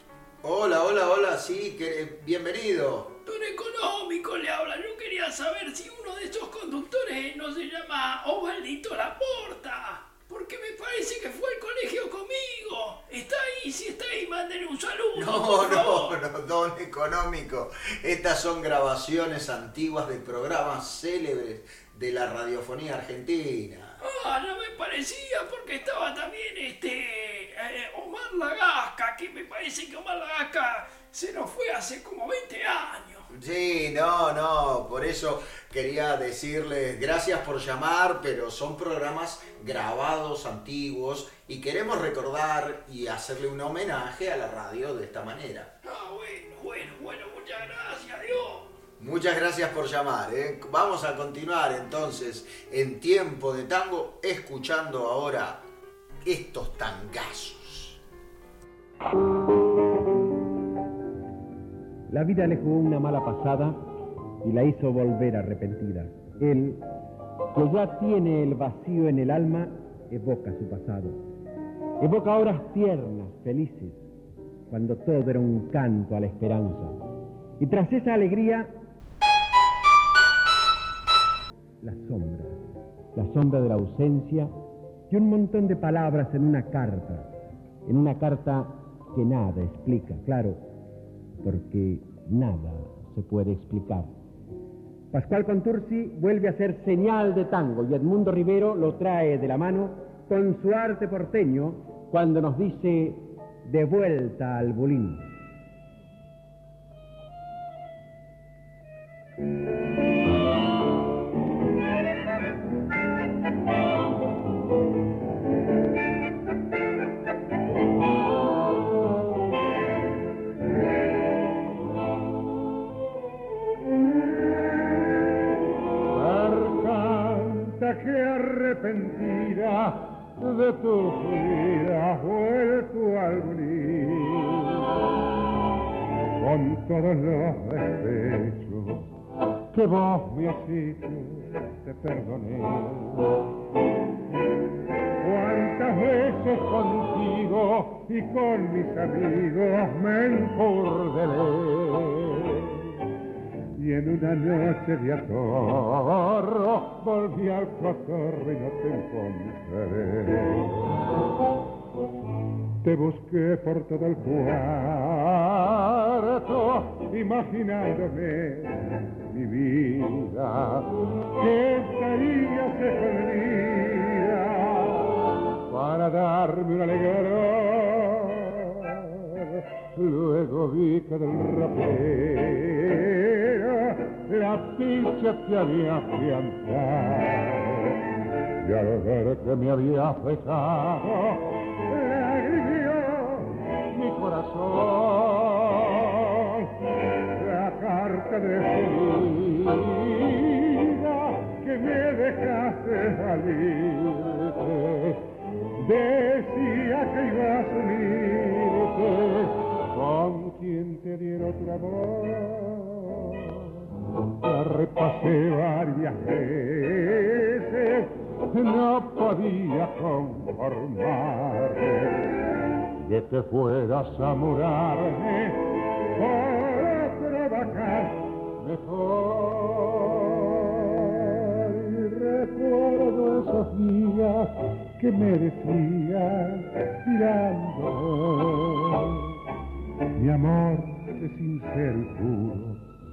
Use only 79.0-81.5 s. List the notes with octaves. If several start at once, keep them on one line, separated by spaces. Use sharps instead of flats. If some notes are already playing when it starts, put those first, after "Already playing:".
G#5
B5
D6
F#6
E6
E6